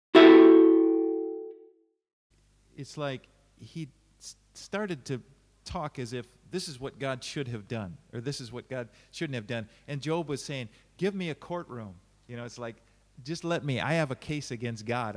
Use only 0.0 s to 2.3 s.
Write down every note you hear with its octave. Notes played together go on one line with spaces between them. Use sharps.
E4 F#4 G4 A4 E5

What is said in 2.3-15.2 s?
it's like he s- started to talk as if this is what God should have done, or this is what God shouldn't have done. And Job was saying, give me a courtroom. You know, it's like, just let me, I have a case against God.